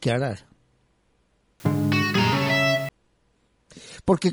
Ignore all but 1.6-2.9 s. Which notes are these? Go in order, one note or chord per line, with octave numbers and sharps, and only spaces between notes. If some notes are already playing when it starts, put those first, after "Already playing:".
G#2 D3 G#3
F#4
F#2 A#2 G3 G#4 A#5
C#3 A3
E5